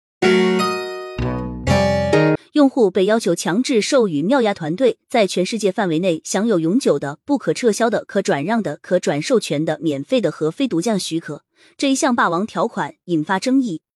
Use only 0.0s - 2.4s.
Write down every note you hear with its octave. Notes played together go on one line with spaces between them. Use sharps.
F#3 A3 F#4 A#4
D#5 D#6
B1 B2
F2 C3 G3 C#4 D5
D#3 G#4 A#5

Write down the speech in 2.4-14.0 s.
用户被要求强制授予妙压团队在全世界范围内享有永久的、不可撤销的、可转让的、可转授权的免费的和非独降许可。这一项霸王条款引发争议。